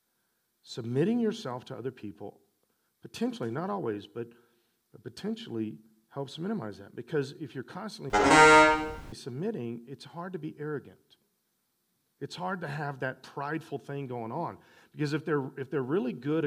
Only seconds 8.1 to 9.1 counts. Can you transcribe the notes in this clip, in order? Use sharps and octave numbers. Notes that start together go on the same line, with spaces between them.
G#2
F#2
C#3
D#3